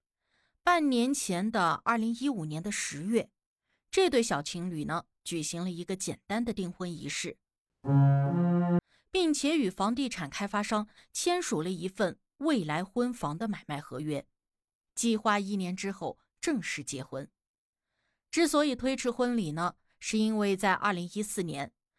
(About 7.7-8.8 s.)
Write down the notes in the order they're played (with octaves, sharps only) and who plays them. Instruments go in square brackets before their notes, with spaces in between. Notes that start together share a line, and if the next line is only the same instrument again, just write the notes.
[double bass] C#3
F3